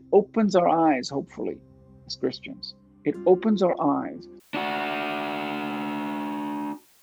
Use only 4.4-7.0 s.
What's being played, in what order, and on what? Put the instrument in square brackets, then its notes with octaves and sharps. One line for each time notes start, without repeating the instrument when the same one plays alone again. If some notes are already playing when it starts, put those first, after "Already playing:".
[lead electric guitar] D4 F#4